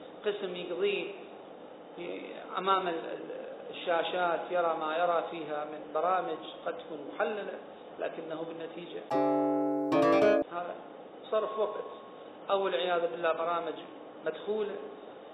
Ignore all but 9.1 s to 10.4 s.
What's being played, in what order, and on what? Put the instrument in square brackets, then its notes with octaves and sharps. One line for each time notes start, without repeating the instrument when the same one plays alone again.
[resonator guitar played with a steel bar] D3 [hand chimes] D4 G4 C5 E5 G#5
[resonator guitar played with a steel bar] D#3 [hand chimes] C#4 E4 A4 D5 F5
[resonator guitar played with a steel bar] E3
G3
G#3